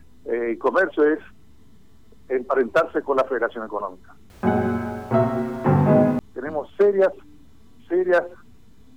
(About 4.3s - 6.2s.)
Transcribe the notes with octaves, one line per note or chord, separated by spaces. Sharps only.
F#2 A#2 G#3 F#5
C3 A#3 F#4 E5
G2 D3 B3 C4 F#4
D#3 G#3 B3